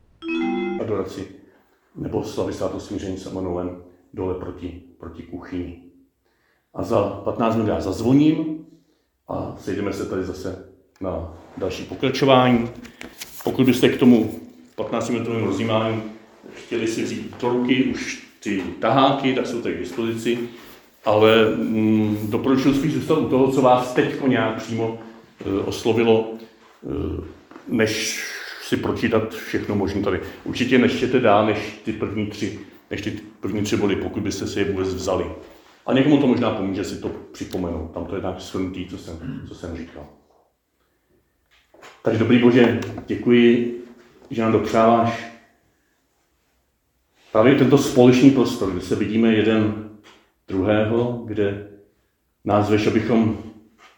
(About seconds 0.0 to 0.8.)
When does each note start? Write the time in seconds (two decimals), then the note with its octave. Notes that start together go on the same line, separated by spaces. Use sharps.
0.22 E4
0.28 B3
0.35 F4
0.41 G3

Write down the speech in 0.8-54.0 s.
adoraci, nebo slavit sváto smíření s Emanuelem dole proti, proti kuchyni. A za 15 minut já zazvoním a sejdeme se tady zase na další pokračování. Pokud byste k tomu 15-minutovým rozjímání chtěli si vzít do ruky už ty taháky, tak jsou tady k dispozici, ale mm, doporučuji spíš zůstat u toho, co vás teď nějak přímo e, oslovilo, e, než si pročítat všechno možné tady. Určitě neštěte dál než ty první tři, než ty první tři body, pokud byste si je vůbec vzali. A někomu to možná pomůže si to připomenout. Tam to je tak shrnutý, co jsem, co jsem říkal. Takže dobrý Bože, děkuji, že nám dopřáváš právě tento společný prostor, kde se vidíme jeden druhého, kde nás veš, abychom